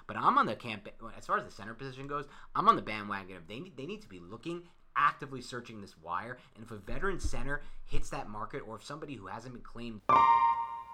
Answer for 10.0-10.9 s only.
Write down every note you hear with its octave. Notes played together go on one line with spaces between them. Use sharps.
A#5 C6 D6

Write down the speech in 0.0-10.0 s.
But I'm on the camp as far as the center position goes. I'm on the bandwagon of they they need to be looking actively searching this wire. And if a veteran center hits that market, or if somebody who hasn't been claimed